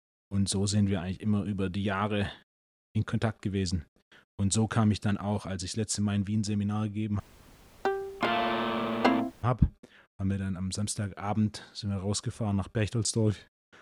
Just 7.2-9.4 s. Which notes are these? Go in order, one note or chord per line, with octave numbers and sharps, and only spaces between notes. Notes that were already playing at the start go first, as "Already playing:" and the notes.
G4
A#2 A3 F4 F5
C4 E4 F5